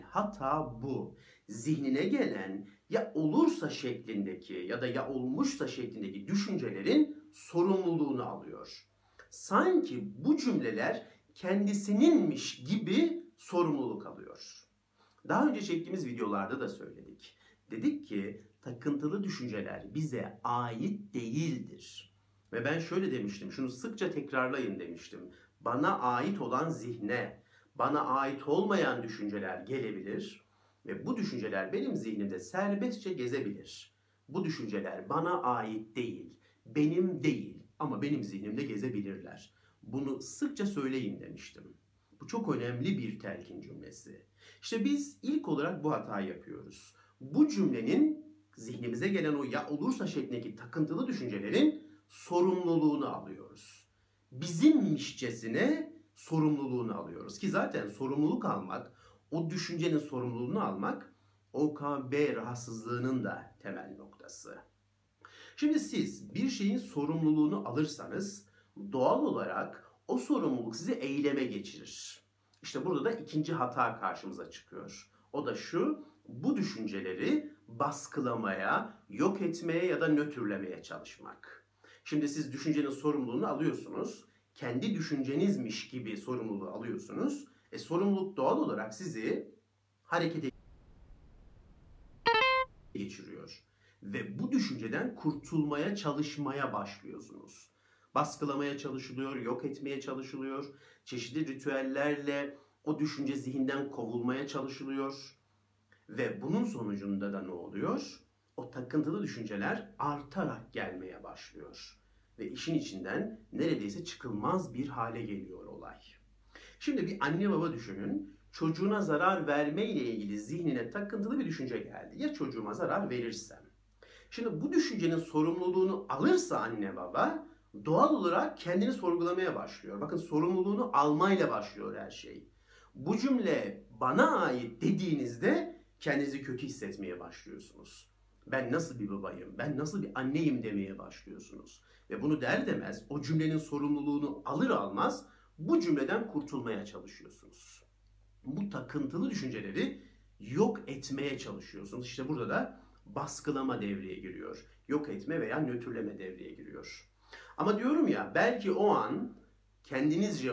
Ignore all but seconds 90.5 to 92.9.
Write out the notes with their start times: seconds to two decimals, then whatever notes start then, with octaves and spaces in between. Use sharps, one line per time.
92.27 A#4
92.34 A4
92.41 C5